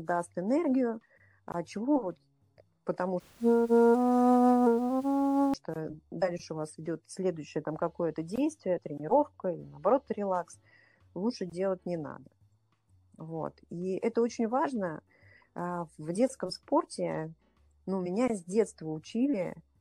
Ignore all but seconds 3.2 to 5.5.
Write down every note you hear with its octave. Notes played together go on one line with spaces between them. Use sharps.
A#3
A#3
B3
A#3
B3
C4
C#4